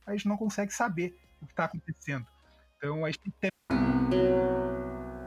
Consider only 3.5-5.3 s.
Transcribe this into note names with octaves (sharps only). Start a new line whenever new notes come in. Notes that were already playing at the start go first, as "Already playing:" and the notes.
C2 C3 B3
F#3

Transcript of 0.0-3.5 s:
a gente não consegue saber o que está acontecendo. Então a gente tem que ter